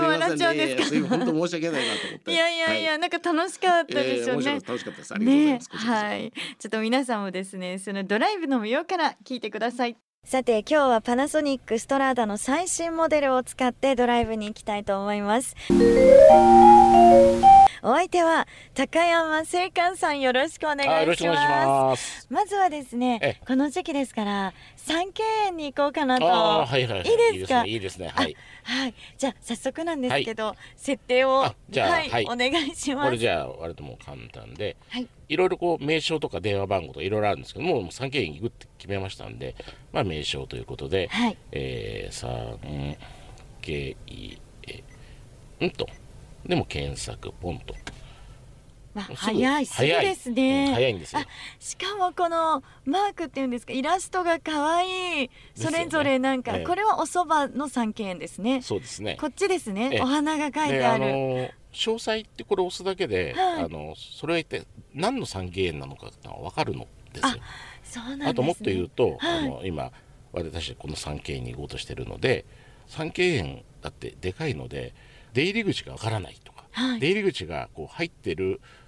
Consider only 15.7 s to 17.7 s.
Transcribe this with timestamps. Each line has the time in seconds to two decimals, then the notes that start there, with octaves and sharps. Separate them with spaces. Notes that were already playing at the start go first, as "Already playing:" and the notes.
Already playing: G3 A#3 C#4 F4
15.80 A#4
15.96 C5
16.08 C#5
16.19 D#5
16.29 A#3 F4 G5
16.62 G#5
16.78 G5
16.94 F5
17.11 C#5
17.43 G5